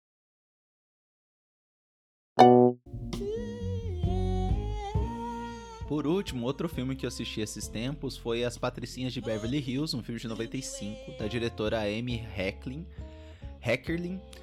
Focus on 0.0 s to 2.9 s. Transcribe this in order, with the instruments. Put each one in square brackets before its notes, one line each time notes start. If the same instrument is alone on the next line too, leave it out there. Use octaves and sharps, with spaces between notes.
[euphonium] B2 [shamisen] D5 F#5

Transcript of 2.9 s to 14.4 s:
Por último, outro filme que eu assisti esses tempos foi As Patricinhas de Beverly Hills, um filme de 95, da diretora Amy Hecklin, Heckerlin,